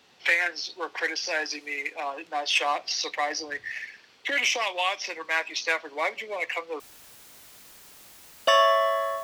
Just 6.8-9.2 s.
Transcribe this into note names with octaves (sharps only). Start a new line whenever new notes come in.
C#5 E5 C#6 A6